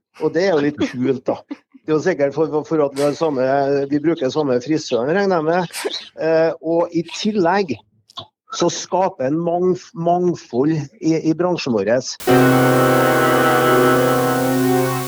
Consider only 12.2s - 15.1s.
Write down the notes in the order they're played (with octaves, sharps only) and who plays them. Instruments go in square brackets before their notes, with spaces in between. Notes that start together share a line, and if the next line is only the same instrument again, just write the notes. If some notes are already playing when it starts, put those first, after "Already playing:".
[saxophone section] E2 D#3 E3 [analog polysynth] C3 C4 F#4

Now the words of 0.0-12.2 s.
og det er jo litt kult, da. Det er jo sikkert for, for at vi, samme, vi, bruker samme frisøren, regner jeg med. Uh, og i tillegg så skaper en mangf mangfold i, i bransjen vår